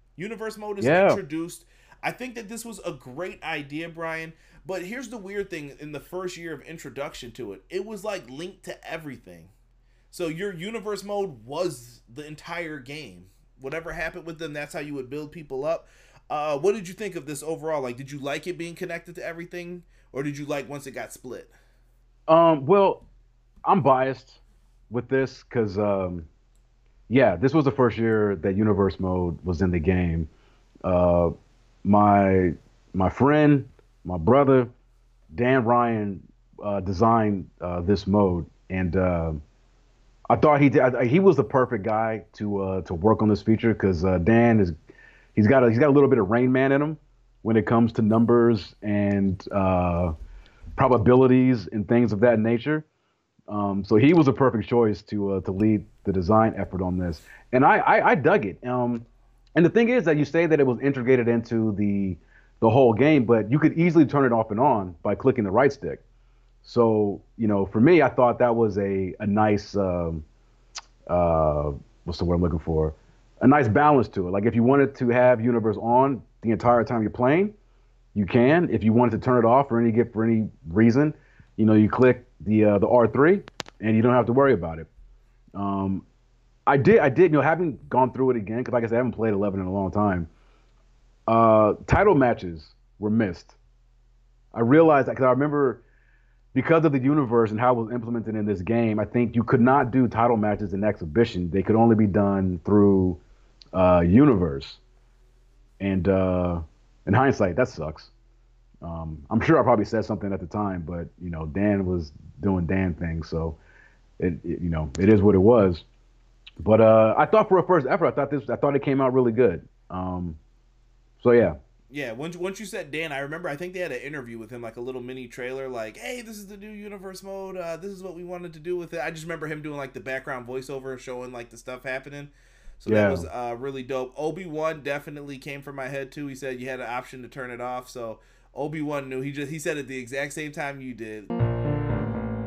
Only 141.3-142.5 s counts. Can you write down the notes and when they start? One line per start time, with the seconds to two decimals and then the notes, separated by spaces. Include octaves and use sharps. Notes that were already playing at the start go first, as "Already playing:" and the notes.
Already playing: F3 A#3
141.39 A#1
141.65 D3
141.89 A1
142.14 A1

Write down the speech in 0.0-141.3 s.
Universe mode is yeah. introduced. I think that this was a great idea, Brian. But here's the weird thing: in the first year of introduction to it, it was like linked to everything. So your universe mode was the entire game. Whatever happened with them, that's how you would build people up. Uh, what did you think of this overall? Like, did you like it being connected to everything, or did you like once it got split? Um, well, I'm biased with this because, um, yeah, this was the first year that universe mode was in the game. Uh, my my friend, my brother, Dan Ryan uh, designed uh, this mode, and uh, I thought he did. I, he was the perfect guy to uh, to work on this feature because uh, Dan is he's got a, he's got a little bit of Rain Man in him when it comes to numbers and uh, probabilities and things of that nature. Um, so he was a perfect choice to to lead the design effort on this, and I I, I dug it. Um, and the thing is that you say that it was integrated into the the whole game, but you could easily turn it off and on by clicking the right stick. So you know, for me, I thought that was a a nice um, uh, what's the word I'm looking for? A nice balance to it. Like if you wanted to have Universe on the entire time you're playing, you can. If you wanted to turn it off for any for any reason, you know, you click the uh, the R3 and you don't have to worry about it. Um, I did, I did, you know, having gone through it again, because like I said, I haven't played 11 in a long time. Uh, title matches were missed. I realized that because I remember because of the universe and how it was implemented in this game, I think you could not do title matches in exhibition. They could only be done through uh, universe. And uh, in hindsight, that sucks. Um, I'm sure I probably said something at the time, but you know, Dan was doing Dan things, so it, it you know, it is what it was. But uh, I thought for a first effort, I thought this, I thought it came out really good. Um, so yeah. Yeah, once once you said Dan, I remember I think they had an interview with him, like a little mini trailer, like, "Hey, this is the new universe mode. Uh, this is what we wanted to do with it." I just remember him doing like the background voiceover, showing like the stuff happening. So yeah. that was uh, really dope. Obi Wan definitely came from my head too. He said you had an option to turn it off, so Obi Wan knew. He just he said at the exact same time you did.